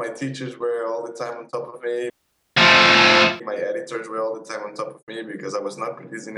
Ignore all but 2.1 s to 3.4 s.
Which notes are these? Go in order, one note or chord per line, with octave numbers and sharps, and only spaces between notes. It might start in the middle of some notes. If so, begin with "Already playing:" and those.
F3 A3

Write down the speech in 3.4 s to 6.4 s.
My editors were all the time on top of me because I was not producing